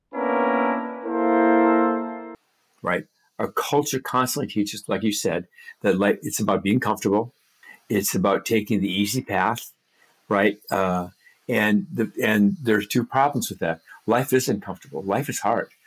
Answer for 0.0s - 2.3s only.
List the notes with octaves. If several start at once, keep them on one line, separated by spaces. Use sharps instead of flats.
A#3 B3 C#4 D4 E4 A#4
A#3 E4 A4 A#4 C5